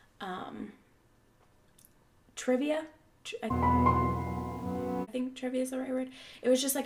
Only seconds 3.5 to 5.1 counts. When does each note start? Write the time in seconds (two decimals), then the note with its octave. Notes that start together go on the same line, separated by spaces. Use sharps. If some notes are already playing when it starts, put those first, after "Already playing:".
Already playing: E2 B2 F#3 B3 C6
3.63 B5
3.86 C6
4.57 F#2 F#3 B3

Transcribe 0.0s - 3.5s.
um, trivia. I